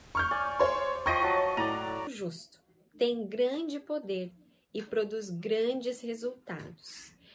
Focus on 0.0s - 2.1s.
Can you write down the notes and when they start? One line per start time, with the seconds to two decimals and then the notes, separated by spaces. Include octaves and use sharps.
0.15 C#6 F6 G6
0.31 D5 G#5
0.60 C5 C#5 C6
1.06 F3 D#5 G5 C#6 A#6
1.22 F#3 A5
1.57 A2 D5 A#5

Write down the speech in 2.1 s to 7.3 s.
justo tem grande poder e produz grandes resultados.